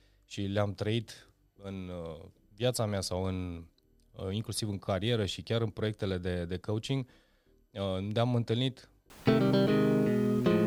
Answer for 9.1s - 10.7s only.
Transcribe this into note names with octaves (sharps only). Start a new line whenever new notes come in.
C3 D#3 A3
G3
G3
C3 D#3 G#3
B2
A2 F3 G#3